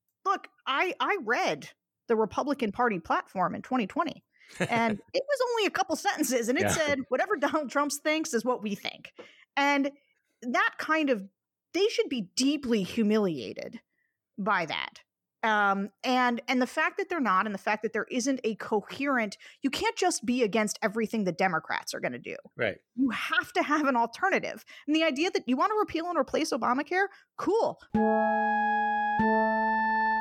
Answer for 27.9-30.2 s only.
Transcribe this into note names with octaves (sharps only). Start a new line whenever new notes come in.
A3 G#5
A3 A5